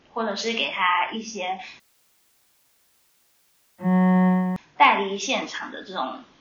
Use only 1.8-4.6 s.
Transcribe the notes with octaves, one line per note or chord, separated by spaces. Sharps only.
F#3